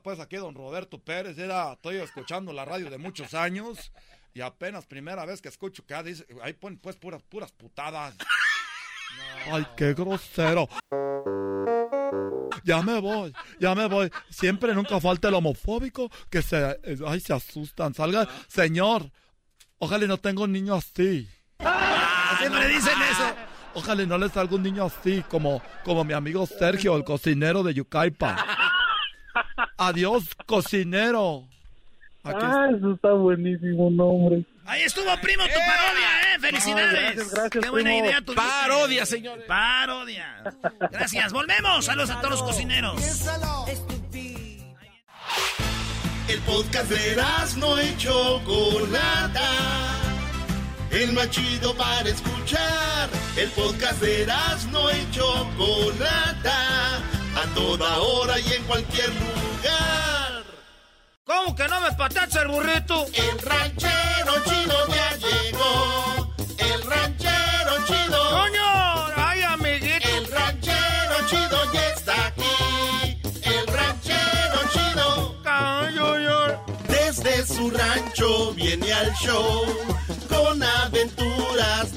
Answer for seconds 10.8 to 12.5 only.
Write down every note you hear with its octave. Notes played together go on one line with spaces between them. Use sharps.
C#3
G2
A#3
C#4
G2
C2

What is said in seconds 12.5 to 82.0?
Ya me voy, ya me voy. Siempre nunca falta el homofóbico que se, ay, se asustan. Salga, señor, ojalá y no tenga un niño así. Siempre dicen eso. Ojalá y no le salga un niño así, como, como mi amigo Sergio, el cocinero de Yucaipa. Adiós, cocinero. Aquí Ah, eso está buenísimo, nombre. Ahí estuvo, primo, tu parodia, ¿eh? ¡Felicidades! gracias, gracias, ¡Qué buena primo. idea tuviste! Parodia, señores. ¡Parodia! Gracias, volvemos. Saludos a todos los cocineros. El podcast de no y Chocolata. El más chido para escuchar. El podcast de no y Chocolata. A toda hora y en cualquier lugar. ¿Cómo que no me patacha el burrito? El ranchero chido ya llegó. El ranchero chido. ¡Coño! Su rancho viene al show con aventuras